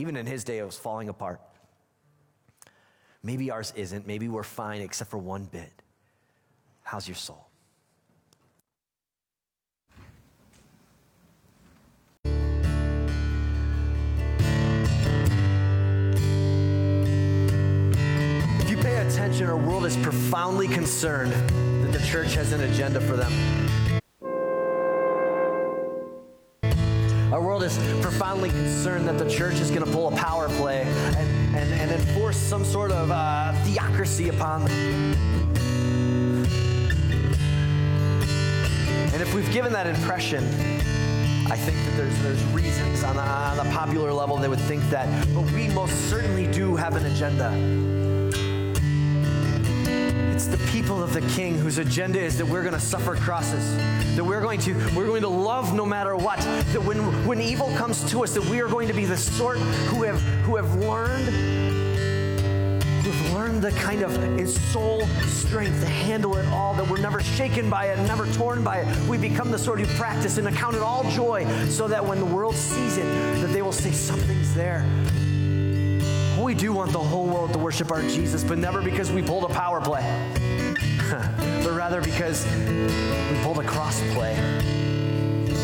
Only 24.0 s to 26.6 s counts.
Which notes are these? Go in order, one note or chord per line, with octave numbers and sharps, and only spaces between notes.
B1 E2 G#2 C5